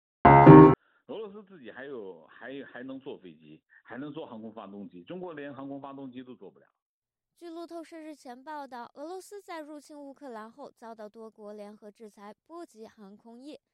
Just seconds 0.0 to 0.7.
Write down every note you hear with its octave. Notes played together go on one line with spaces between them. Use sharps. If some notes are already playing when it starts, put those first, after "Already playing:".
C#2
C3 D#3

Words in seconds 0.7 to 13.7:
俄罗斯自己还有还还能做飞机，还能做航空发动机，中国连航空发动机都做不了。”据路透社日前报道，俄罗斯在入侵乌克兰后遭到多国联合制裁，波及航空业。